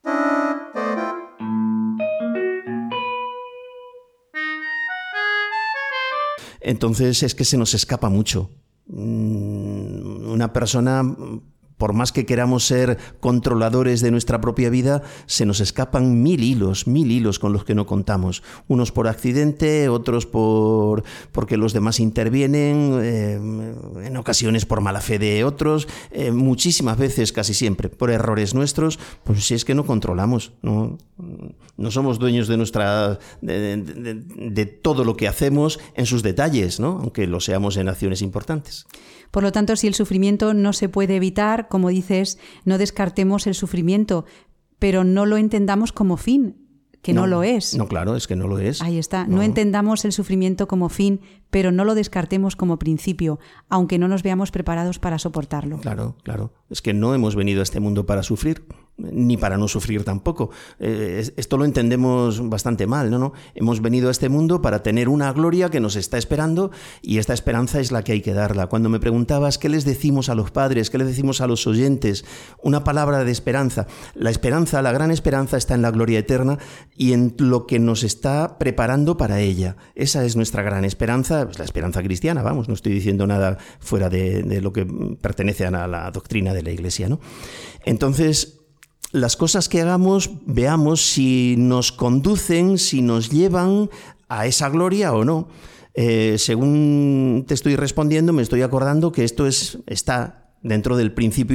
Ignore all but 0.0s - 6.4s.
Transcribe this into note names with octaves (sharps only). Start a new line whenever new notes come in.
C#4 D4 E4 D#5
A3 B3 C5 D5 D#5
E4 F4 G5
A2
D#5
A#3
F#4
A#2
B4
D#4
A#5
F#5
G#4
A5
C#5
C5
D5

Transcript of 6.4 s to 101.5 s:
Entonces es que se nos escapa mucho. Mm, una persona por más que queramos ser controladores de nuestra propia vida, se nos escapan mil hilos, mil hilos con los que no contamos. Unos por accidente, otros por porque los demás intervienen, eh, en ocasiones por mala fe de otros, eh, muchísimas veces, casi siempre, por errores nuestros, pues si es que no controlamos, no, somos dueños de nuestra de, todo lo que hacemos en sus detalles, ¿no? aunque lo seamos en acciones importantes. Por lo tanto, si el sufrimiento no se puede evitar, como dices, no descartemos el sufrimiento, pero no lo entendamos como fin, que no, lo es. No, claro, es que no lo es. Ahí está. No. entendamos el sufrimiento como fin, pero no lo descartemos como principio, aunque no nos veamos preparados para soportarlo. Claro, claro. Es que no hemos venido a este mundo para sufrir ni para no sufrir tampoco. Eh, esto lo entendemos bastante mal, ¿no? ¿no? Hemos venido a este mundo para tener una gloria que nos está esperando y esta esperanza es la que hay que darla. Cuando me preguntabas qué les decimos a los padres, qué les decimos a los oyentes, una palabra de esperanza. La esperanza, la gran esperanza está en la gloria eterna y en lo que nos está preparando para ella. Esa es nuestra gran esperanza, pues la esperanza cristiana, vamos, no estoy diciendo nada fuera de, de lo que pertenece a la doctrina de la Iglesia, ¿no? Entonces, las cosas que hagamos veamos si nos conducen, si nos llevan a esa gloria o no. Eh, según te estoy respondiendo, me estoy acordando que esto es, está dentro del principio